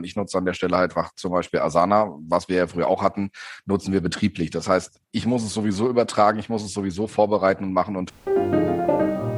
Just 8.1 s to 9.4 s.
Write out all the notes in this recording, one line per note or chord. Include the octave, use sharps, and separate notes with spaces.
G4
G2 F4
D3 F3 G#3 D#4
F2 F4
F4
D3 G3 D4
C2 D#4
A#2 G3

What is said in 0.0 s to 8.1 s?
ich nutze an der Stelle halt einfach zum Beispiel Asana, was wir ja früher auch hatten, nutzen wir betrieblich. Das heißt, ich muss es sowieso übertragen, ich muss es sowieso vorbereiten und machen und